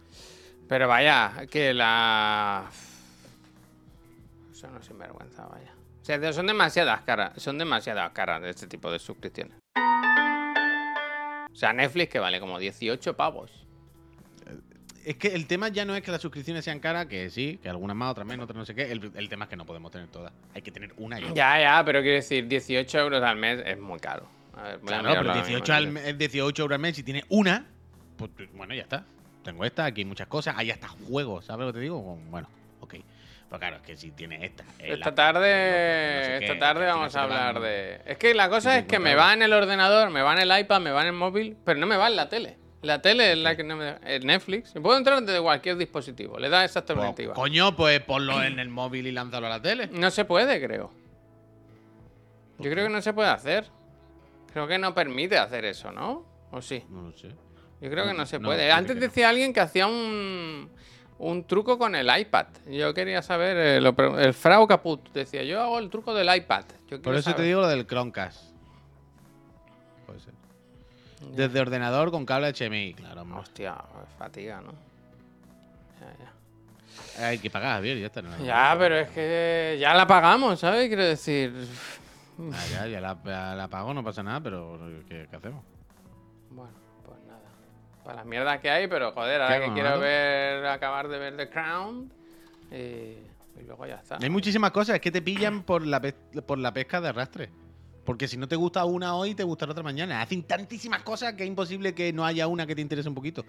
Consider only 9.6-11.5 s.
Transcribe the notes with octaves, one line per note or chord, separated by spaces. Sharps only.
B3 A#5
A5
D4
D4 A5
D4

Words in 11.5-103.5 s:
O sea, Netflix que vale como 18 pavos. Es que el tema ya no es que las suscripciones sean caras, que sí, que algunas más, otras menos, otras no sé qué. El, el tema es que no podemos tener todas. Hay que tener una y otra. Ya, ya, pero quiero decir, 18 euros al mes es muy caro. A ver, a Claro, pero ahora 18, mismo, al tío. mes, 18 euros al mes, si tienes una, pues bueno, ya está. Tengo esta, aquí hay muchas cosas, hay hasta juegos, ¿sabes lo que te digo? Bueno, ok. Pero claro, es que si tienes esta. eh, Esta la- tarde, no sé qué, esta tarde vamos a hablar de. Es que la cosa es que me 50 va en el ordenador, me va en el iPad, me va en el móvil, pero no me va en la tele. La tele es la que no me da. El Netflix. Puedo entrar desde cualquier dispositivo. Le da exactamente Pues, igual. coño, pues ponlo en el móvil y lánzalo a la tele. No se puede, creo. Yo creo que no se puede hacer. Creo que no permite hacer eso, ¿no? ¿O sí? No lo sé. Yo creo que no se puede. Antes no. decía alguien que hacía un, un truco con el iPad. Yo quería saber, eh, lo pre- el Frau Caput decía, yo hago el truco del iPad. Yo Por eso te digo lo del Chromecast. Puede ser. Desde ordenador con cable HMI, claro. hombre. Hostia, fatiga, ¿no? Ya, ya. Hay que pagar, Javier, ya está. no Ya, pero es que ya la pagamos, ¿sabes? Quiero decir. Ah, ya, ya la, la pago, no pasa nada, pero ¿qué, qué hacemos? Bueno, pues nada. Para las mierdas que hay, pero joder, ahora que quiero ver, acabar de ver The Crown. eh, y luego ya está. Hay muchísimas cosas, es que te pillan por la, por la pesca de arrastre. Porque si no te gusta una hoy, te gustará otra mañana. Hacen tantísimas cosas que es imposible que no haya una que te interese un poquito.